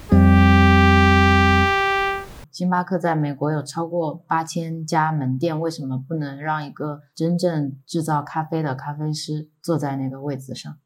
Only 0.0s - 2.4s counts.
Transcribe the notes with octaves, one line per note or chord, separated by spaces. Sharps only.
F2 G3 C4 G4